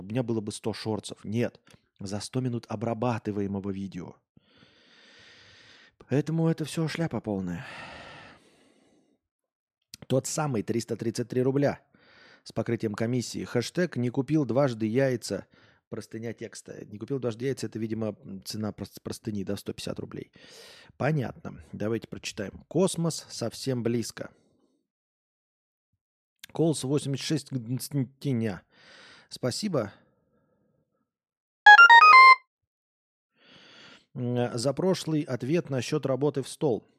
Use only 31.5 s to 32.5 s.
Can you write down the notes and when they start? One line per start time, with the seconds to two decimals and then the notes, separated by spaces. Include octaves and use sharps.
31.66 G#5
31.78 F6
31.90 A#5
32.01 D#6
32.13 C6